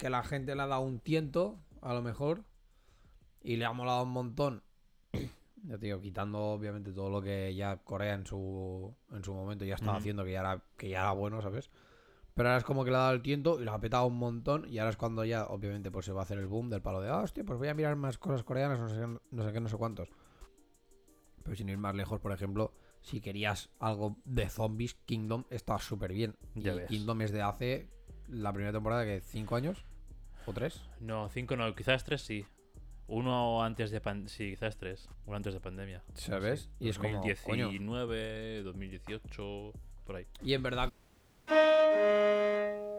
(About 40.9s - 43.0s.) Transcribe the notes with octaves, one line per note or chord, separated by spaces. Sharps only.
D#4
G#3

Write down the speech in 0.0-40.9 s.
que la gente le ha dado un tiento, a lo mejor. Y le ha molado un montón. Ya te digo, quitando obviamente todo lo que ya Corea en su, en su momento ya estaba haciendo, que ya, era, que ya era bueno, ¿sabes? Pero ahora es como que le ha dado el tiento y lo ha petado un montón. Y ahora es cuando ya, obviamente, pues se va a hacer el boom del palo de, ah, hostia, pues voy a mirar más cosas coreanas, no sé, qué, no sé qué, no sé cuántos. Pero sin ir más lejos, por ejemplo, si querías algo de zombies, Kingdom está súper bien. Ya y ves. Kingdom es de hace la primera temporada que cinco años o tres. No, cinco no, quizás tres sí. Uno antes de pandemia. Sí, quizás tres. Uno antes de pandemia. ¿Sabes? Y es como, 2019, 2018, por ahí. Y en verdad